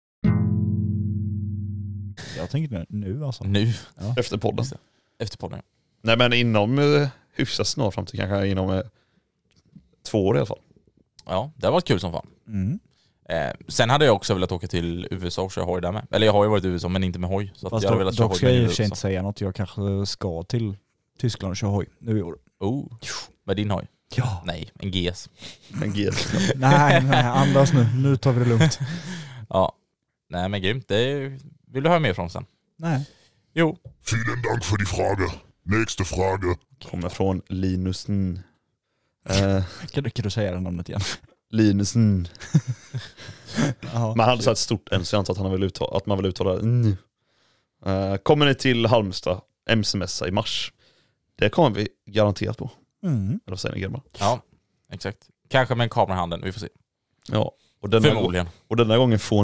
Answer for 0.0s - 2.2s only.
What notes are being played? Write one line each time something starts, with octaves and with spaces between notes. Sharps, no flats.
G2 A#2 E3 G#3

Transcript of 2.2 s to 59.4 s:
Jag tänker nu, nu alltså. Nu. Efter podden. Efter podden. Nej men inom eh, hyfsat snar framtid, kanske inom eh, två år i alla fall. Ja, det har varit kul som fan. Mm. Eh, sen hade jag också velat åka till USA och köra hoj där med. Eller jag har ju varit i USA men inte med hoj. Så att Fast jag hade dock, velat köra dock ska jag i och inte säga något. Jag kanske ska till Tyskland och köra hoj nu i år. Oh, med din hoj? Ja. Nej, en GS. En G. nej, nej, andas nu. Nu tar vi det lugnt. Ja. Nej men grymt, det vill du höra mer från sen? Nej. Jo. Vielen Dank für die Frage. Nächste Frage. Kommer från Linus N. Eh, Kan, du- kan du säga det namnet igen? Linus N. Jaha. Men han hade så ett stort N så jag antar att, han vill uttala, att man vill uttala N. Eh, kommer ni till Halmstad MC-mässa i mars? Det kommer vi garanterat på. Mm. Eller vad säger ni grabbar? Ja, exakt. Kanske med en kamera i handen, vi får se. Ja. Och denna, Förmodligen. och denna gången får